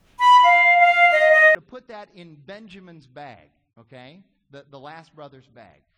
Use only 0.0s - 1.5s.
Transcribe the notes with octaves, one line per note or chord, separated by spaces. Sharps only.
B5
F5
F5
D#5
D#5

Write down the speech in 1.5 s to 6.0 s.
to put that in Benjamin's bag, okay? The, the last brother's bag.